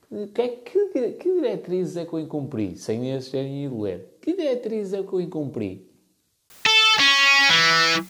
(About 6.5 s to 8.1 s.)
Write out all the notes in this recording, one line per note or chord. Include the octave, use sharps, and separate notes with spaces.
A4
C#4
E3